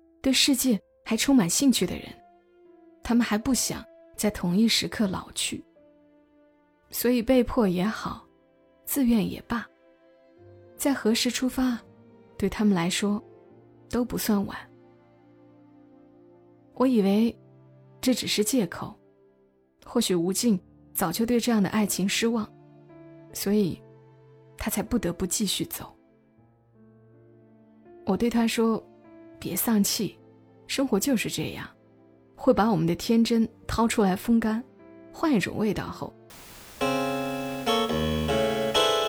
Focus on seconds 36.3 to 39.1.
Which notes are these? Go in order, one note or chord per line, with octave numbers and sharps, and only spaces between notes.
C#3 C4
A#3 A4 C#5
D#2
A2 C#3
D4 E4 G#4 A4 B4 C5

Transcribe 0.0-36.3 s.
对世界还充满兴趣的人，他们还不想在同一时刻老去。所以被迫也好，自愿也罢，在何时出发，对他们来说。都不算晚。我以为这只是借口，或许吴静早就对这样的爱情失望，所以他才不得不继续走。我对他说：“别丧气，生活就是这样，会把我们的天真掏出来风干，换一种味道后，